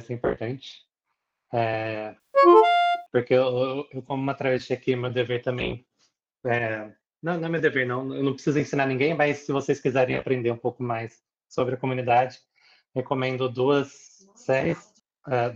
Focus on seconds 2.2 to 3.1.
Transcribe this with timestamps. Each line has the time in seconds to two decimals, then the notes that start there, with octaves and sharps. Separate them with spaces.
2.37 C#5
2.45 F4
2.54 A4
2.63 F5